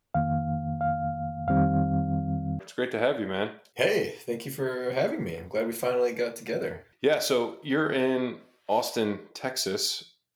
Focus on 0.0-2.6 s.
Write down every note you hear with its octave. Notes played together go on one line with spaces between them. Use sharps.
F2 D#3 A#3 F5
F5
F2 D#3 G3 C4 F5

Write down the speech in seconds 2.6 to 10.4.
It's great to have you, man. Hey, thank you for having me. I'm glad we finally got together. Yeah, so you're in Austin, Texas,